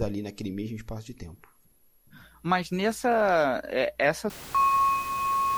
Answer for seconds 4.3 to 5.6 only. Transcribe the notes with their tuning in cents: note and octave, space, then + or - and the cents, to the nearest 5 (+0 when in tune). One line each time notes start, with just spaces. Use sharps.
C#6 -20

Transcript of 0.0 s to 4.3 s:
ali naquele mesmo espaço de tempo. Mas nessa é, essa